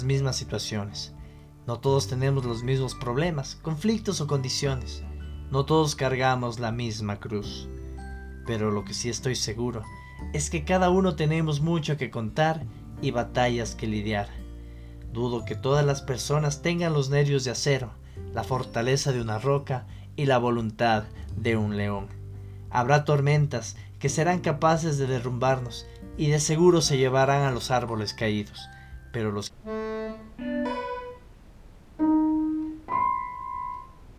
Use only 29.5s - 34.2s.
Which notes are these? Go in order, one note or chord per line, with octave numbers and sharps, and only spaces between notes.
A3
B3 D4 D5
B4 C#5
D#4
B5 C6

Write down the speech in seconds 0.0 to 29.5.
mismas situaciones. No todos tenemos los mismos problemas, conflictos o condiciones. No todos cargamos la misma cruz. Pero lo que sí estoy seguro es que cada uno tenemos mucho que contar y batallas que lidiar. Dudo que todas las personas tengan los nervios de acero, la fortaleza de una roca y la voluntad de un león. Habrá tormentas que serán capaces de derrumbarnos y de seguro se llevarán a los árboles caídos, pero los